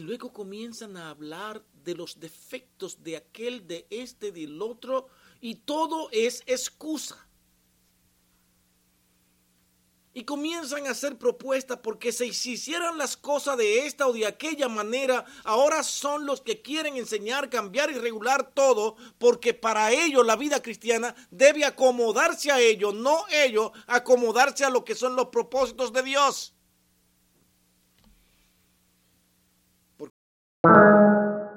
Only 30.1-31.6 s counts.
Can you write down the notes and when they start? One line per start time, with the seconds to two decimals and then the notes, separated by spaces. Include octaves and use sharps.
30.64 E3
30.69 A3
30.75 G#3